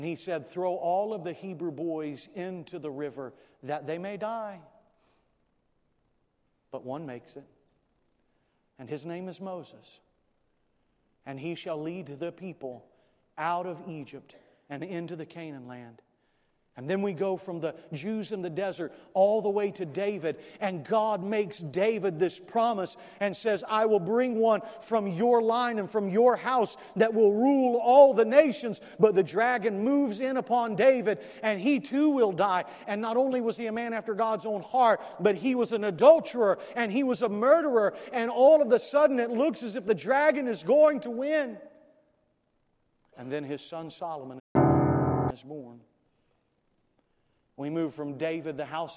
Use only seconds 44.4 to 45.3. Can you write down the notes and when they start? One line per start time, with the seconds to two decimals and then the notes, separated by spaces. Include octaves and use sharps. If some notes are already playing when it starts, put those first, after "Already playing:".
44.55 F1 F#2 D3 E3